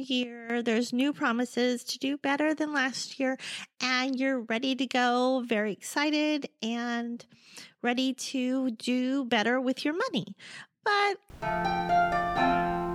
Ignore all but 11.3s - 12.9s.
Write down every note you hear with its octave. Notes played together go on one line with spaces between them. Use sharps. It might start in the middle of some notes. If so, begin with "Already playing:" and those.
F3 A3
G5
F5
D5
F3 A3 C4 F4 G5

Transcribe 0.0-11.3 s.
year. There's new promises to do better than last year and you're ready to go, very excited and ready to do better with your money. But